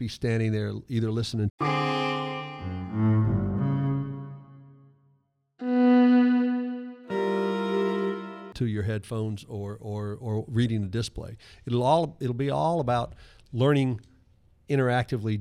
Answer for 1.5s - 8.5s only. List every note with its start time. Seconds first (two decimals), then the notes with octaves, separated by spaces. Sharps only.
1.61 D3 C4 G#4 D6
2.59 F#2
2.91 A2
3.26 G1
3.57 C#3
5.65 B3
7.10 G3 E4 F4 G4 A#4